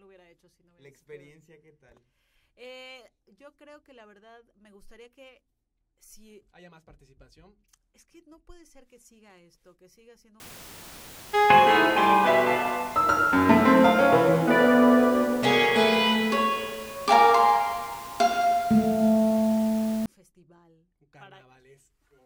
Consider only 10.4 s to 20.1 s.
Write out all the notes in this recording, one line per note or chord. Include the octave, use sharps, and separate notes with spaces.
G#4
F#4 C5 G#5
A3 D#4 E4 G#4
G3 G#5 C6 D6
B2 B4 E5
F5 A5 D6
E6
F6
F#2
A3
C4
F5
C#4
E3
D2 B3 B4 D5
F#3 A#3 C#4 G#4
A3 B4
C#5
A#4 F5 G#5 D6
C6
F5
A3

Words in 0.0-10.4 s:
lo hubiera hecho si no hubiera La experiencia, ¿qué tal? Eh, yo creo que la verdad me gustaría que si Haya más participación, es que no puede ser que siga esto, que siga siendo